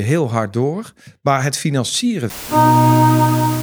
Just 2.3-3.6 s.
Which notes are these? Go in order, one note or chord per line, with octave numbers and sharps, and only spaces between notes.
B2 D#4